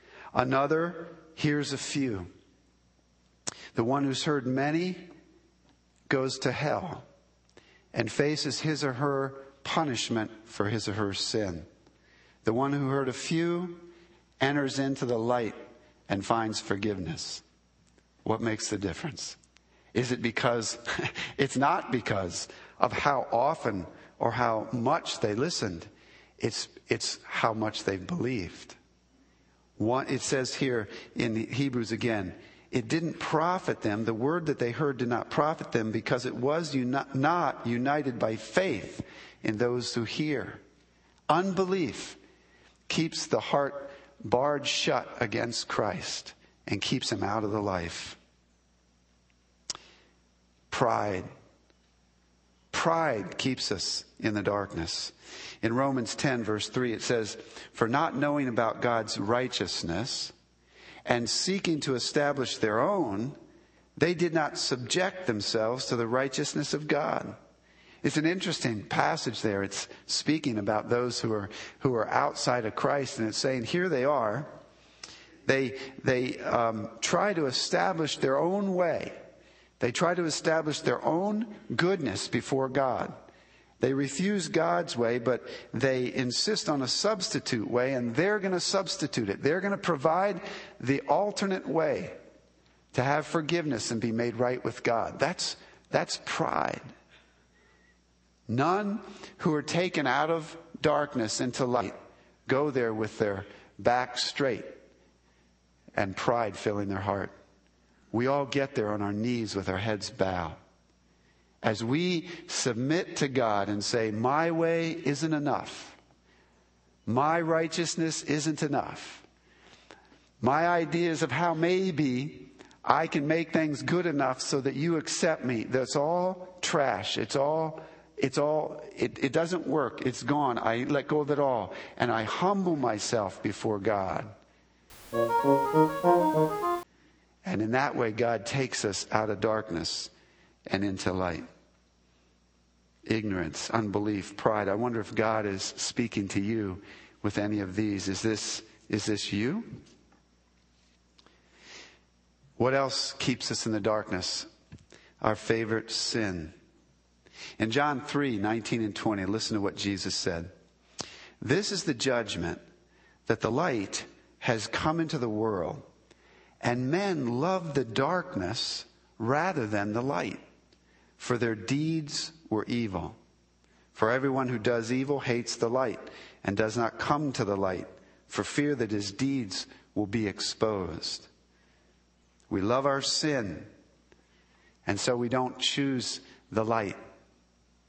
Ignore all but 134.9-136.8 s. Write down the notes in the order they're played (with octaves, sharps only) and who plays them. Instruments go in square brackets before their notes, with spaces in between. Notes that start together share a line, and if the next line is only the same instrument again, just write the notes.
[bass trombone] A#2 [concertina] C#5
[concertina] A#4
C#5
[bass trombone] C#3 [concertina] A#4
[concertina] G#4
[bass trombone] D#3 [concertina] A#4
[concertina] C#5
[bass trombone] F3 [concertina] A#4
[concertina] D#4
[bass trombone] D#3 [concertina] D#4
[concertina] G#4
F4